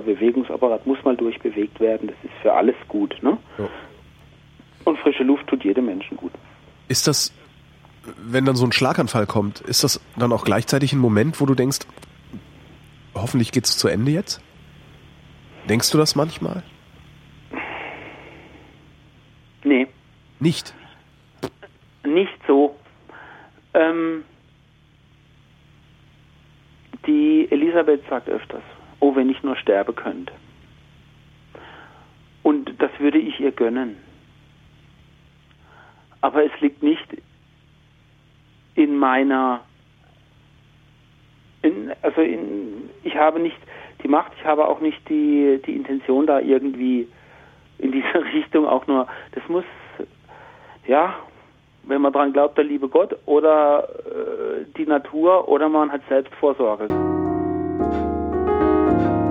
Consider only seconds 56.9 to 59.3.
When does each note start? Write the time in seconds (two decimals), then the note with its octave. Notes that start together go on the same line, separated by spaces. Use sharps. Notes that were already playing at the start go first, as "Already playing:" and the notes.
Already playing: F#2 C#3 F3 D#4 F#4
57.25 F4
57.79 D#2 D#3 G#3 C#4 F4 G#4
58.32 F#4
58.47 G#4
58.61 D#4 F#4
58.86 G#2 F3 A#3 C#4 F4
59.05 D#4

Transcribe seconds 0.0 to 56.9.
Bewegungsapparat muss mal durchbewegt werden, das ist für alles gut. Ne? Ja. Und frische Luft tut jedem Menschen gut. Ist das, wenn dann so ein Schlaganfall kommt, ist das dann auch gleichzeitig ein Moment, wo du denkst, hoffentlich geht es zu Ende jetzt? Denkst du das manchmal? Nee. Nicht? Nicht so. Ähm, die Elisabeth sagt öfters, oh, wenn ich nur sterbe könnte. Und das würde ich ihr gönnen. Aber es liegt nicht in meiner, in, also in, ich habe nicht die Macht, ich habe auch nicht die, die Intention da irgendwie in diese Richtung auch nur, das muss, ja, wenn man daran glaubt, der liebe Gott oder äh, die Natur oder man hat Selbstvorsorge